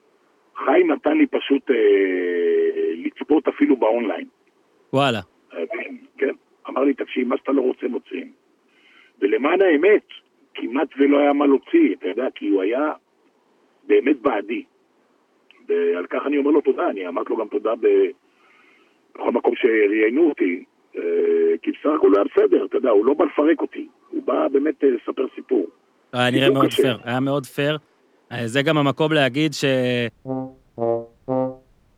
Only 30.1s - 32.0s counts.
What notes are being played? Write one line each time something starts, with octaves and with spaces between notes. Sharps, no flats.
C3
A#2
C3